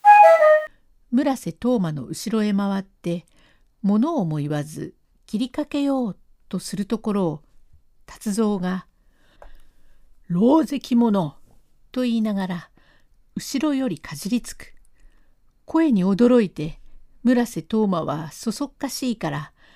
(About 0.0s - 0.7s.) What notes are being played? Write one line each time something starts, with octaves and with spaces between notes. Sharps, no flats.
G#5
E5
D#5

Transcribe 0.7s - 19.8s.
村瀬東馬の後ろへ回って物をも言わず切りかけようとするところを達蔵が「老石者と言いながら後ろよりかじりつく。声に驚いて村瀬東馬はそそっかしいから